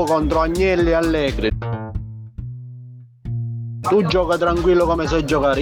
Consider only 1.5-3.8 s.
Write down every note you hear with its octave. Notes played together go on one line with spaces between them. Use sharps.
A2
A#2
A2
A2
B2
A#2